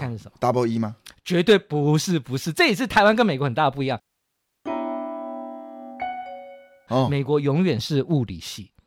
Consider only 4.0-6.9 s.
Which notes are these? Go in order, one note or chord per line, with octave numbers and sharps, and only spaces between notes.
B3 D4 E4 C#5 G5 A#5
F#5 C#7
C#5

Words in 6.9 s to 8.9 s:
哦、美国永远是物理系，